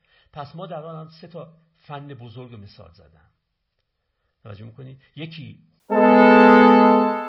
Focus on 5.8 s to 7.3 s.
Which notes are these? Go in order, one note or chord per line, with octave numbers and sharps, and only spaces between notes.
G#3 B3 A4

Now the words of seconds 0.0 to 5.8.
پس ما در آن سه تا فن بزرگ مثال زدم. توجه می‌کنید؟ یکی